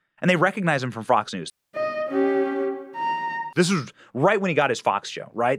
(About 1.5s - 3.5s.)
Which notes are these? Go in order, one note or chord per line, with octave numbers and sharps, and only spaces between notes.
D#5
C#4 G4
A#5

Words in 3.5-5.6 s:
This was right when he got his Fox show, right?